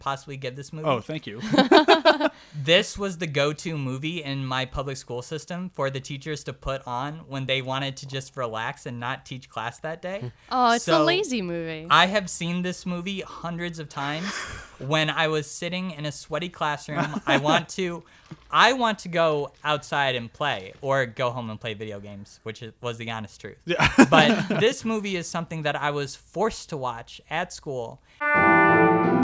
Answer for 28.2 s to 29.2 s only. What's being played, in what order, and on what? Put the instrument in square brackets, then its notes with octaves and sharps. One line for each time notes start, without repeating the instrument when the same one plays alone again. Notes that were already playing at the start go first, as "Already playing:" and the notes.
Already playing: [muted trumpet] D4
[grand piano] G2 E3 G3
A2 F3 A3
C3 G3 B3 F4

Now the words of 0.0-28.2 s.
possibly give this movie. Oh, thank you. This was the go-to movie in my public school system for the teachers to put on when they wanted to just relax and not teach class that day. Oh, it's the So, lazy movie. I have seen this movie hundreds of times when I was sitting in a sweaty classroom. I want to I want to go outside and play or go home and play video games, which is, was the honest truth. Yeah. but this movie is something that I was forced to watch at school